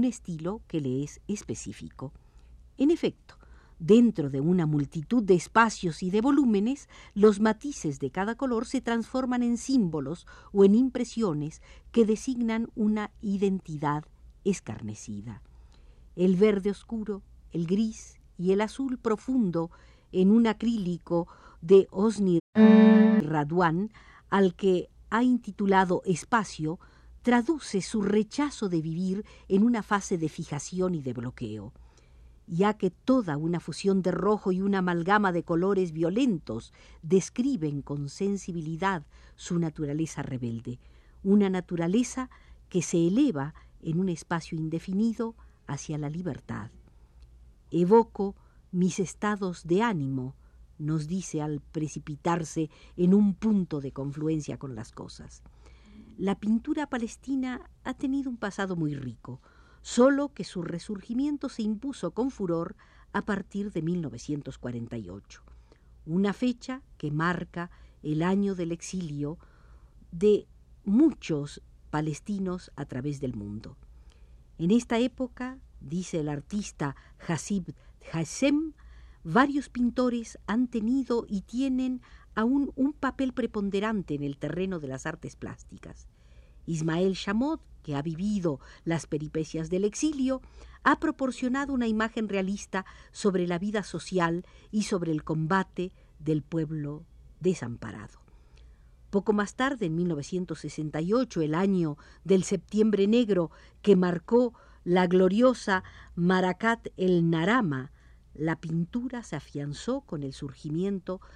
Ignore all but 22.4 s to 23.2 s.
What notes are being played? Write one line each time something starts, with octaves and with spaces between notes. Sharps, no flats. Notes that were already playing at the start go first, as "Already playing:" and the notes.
G3 A3